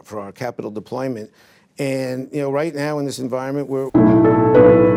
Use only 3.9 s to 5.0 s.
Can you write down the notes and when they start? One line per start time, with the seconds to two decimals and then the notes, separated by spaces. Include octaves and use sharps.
3.94 B1 A2 A3 E4
4.24 A4
4.54 B1 A2 A3 B4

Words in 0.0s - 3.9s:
for our capital deployment. And you know, right now in this environment, we're,